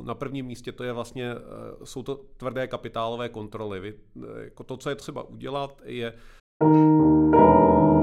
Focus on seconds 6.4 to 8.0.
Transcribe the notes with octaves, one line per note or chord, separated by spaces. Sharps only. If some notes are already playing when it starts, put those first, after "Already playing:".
D#3 A#4
D#2
A#4
E1 B4
D#3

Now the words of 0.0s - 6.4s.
Na prvním místě to je vlastně, jsou to tvrdé kapitálové kontroly. Jako to, co je třeba udělat, je